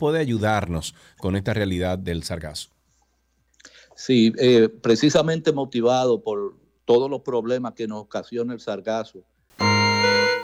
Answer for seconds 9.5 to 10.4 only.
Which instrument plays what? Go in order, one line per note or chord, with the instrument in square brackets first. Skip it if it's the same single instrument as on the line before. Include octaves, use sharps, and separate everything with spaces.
[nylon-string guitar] G#2 [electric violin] A#4 C7
[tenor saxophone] B4